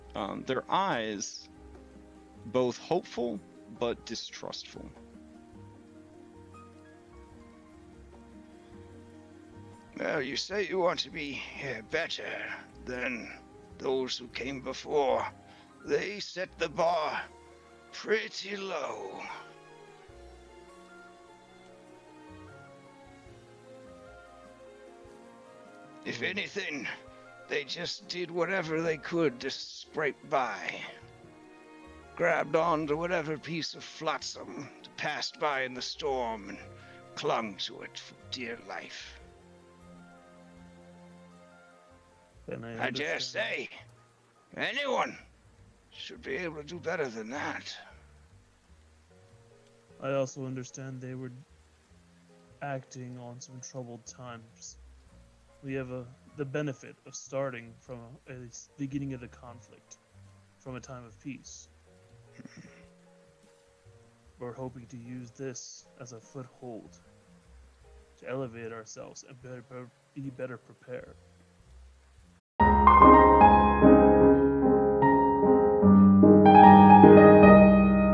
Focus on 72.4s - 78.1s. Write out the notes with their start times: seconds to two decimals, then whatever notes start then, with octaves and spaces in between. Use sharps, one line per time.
72.60 C#2 A#5
72.87 C6
73.00 C#3 G#3 C4 D#4 C6
73.14 A#5
73.40 C#2 G#5
73.82 C#3 G#3 C4 D#4
74.21 C#3
74.62 G#3 C4
75.02 C#3 A#5
75.42 G#3 C4
75.82 G2
76.23 D#3 G#3 D#4
76.46 G5
76.55 G#5
76.63 G2 A#5
76.90 G#5
77.03 D#3 G#3 D#4
77.17 D#5
77.43 C2 D#5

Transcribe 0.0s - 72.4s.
Um, their eyes, both hopeful but distrustful. Well, you say you want to be uh, better than those who came before. They set the bar pretty low. If anything, they just did whatever they could to scrape by. Grabbed on to whatever piece of flotsam passed by in the storm and clung to it for dear life. I, I dare say, anyone should be able to do better than that. I also understand they were acting on some troubled times. We have a, the benefit of starting from a, beginning of the conflict, from a time of peace. We're hoping to use this as a foothold to elevate ourselves and better, be better prepared.